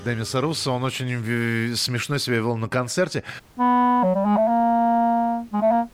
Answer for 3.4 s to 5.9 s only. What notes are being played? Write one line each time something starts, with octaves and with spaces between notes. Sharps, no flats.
B3
F#3
G3
G#3
A3
A#3
G#3
A3
A#3